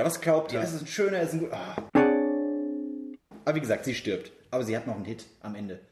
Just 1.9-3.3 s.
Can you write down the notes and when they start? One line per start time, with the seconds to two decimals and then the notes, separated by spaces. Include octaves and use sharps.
1.95 C4 D4 G#4 C#5 D5 F#5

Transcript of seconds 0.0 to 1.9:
Was glaubt ihr? Ist es ein schöner, ist es ein gut, ah.